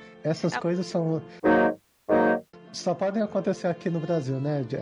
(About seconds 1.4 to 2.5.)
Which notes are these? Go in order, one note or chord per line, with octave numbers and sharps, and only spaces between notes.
G#2 D#3 F#3 A#3 D#4
G#2 D#3 F#3 A#3 D#4